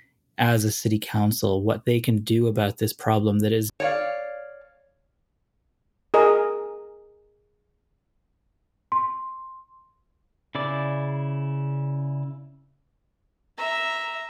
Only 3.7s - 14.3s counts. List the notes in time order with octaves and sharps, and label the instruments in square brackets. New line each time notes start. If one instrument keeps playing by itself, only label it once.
[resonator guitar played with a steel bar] C#5 D5 F5
[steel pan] G#4 A#4 D#5
[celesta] C6
[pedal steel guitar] C#3 E4 D5 D6
[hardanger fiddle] E5 A#5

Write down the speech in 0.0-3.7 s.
as a city council what they can do about this problem that is